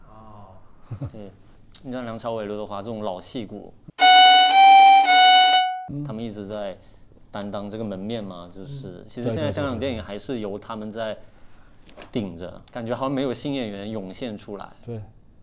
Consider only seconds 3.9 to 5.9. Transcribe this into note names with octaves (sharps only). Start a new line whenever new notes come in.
F#5
G5
F#5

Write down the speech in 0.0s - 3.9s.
哦对，你像梁朝伟、刘德华这种老戏骨，